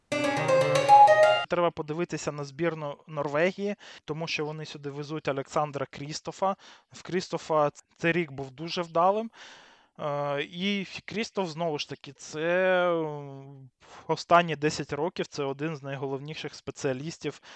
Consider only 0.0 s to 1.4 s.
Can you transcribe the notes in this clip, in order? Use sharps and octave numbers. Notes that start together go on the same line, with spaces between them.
D4
C#4
D#3
C5
D3
C#5
G#5
D#5
F5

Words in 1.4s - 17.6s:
треба подивитися на збірну Норвегії, тому що вони сюди везуть Олександра Крістофа. В Крістофа цей рік був дуже вдалим. І Крістоф, знову ж таки, це останні 10 років це один з найголовніших спеціалістів